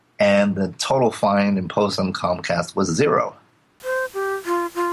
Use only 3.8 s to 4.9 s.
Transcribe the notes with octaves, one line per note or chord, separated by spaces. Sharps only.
C5
G4
F4
F4